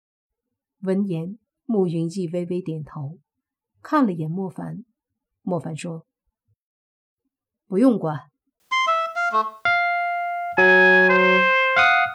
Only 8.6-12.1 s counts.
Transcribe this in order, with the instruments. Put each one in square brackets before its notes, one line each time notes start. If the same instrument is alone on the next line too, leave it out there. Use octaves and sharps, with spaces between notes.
[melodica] C6
E5
F5
A3
[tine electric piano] F5
[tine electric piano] F#3 [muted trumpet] G#5
[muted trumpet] C5
[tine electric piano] F5 F#5 D#6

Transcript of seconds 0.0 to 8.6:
闻言，慕云逸微微点头，看了眼莫凡。莫凡说：“不用管，